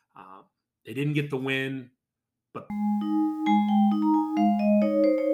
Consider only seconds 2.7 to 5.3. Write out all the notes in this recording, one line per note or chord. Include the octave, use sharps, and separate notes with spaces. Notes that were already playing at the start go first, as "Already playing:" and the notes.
Already playing: G#3 G#5
D#4
G#3 G#5
G5
D#4
A#5
G#5
G#3 F5
D#5
D#4 C#5
C5
C#5